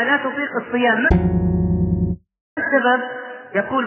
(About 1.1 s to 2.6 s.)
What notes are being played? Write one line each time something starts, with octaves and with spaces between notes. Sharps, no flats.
G#1 E2 F3 F#3